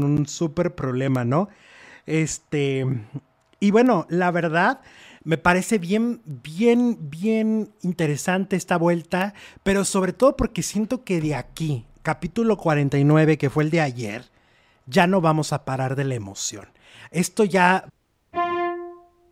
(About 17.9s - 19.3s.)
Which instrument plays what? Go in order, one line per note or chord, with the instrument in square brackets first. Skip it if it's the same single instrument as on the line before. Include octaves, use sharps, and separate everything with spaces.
[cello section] F4